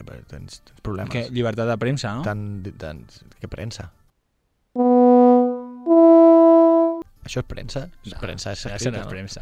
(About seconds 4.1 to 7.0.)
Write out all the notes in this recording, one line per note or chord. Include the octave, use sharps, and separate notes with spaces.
B3
E4